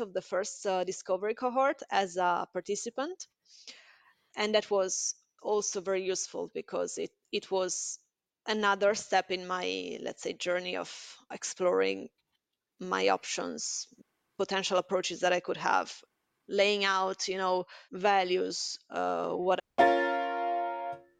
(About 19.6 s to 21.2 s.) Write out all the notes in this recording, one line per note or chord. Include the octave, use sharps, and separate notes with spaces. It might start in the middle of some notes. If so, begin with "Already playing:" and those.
C#4 F4 A#4 A6